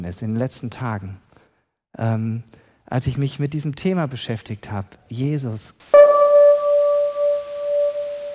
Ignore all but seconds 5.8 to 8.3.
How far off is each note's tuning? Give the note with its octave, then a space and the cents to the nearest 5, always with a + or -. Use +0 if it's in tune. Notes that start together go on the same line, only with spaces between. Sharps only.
D5 -20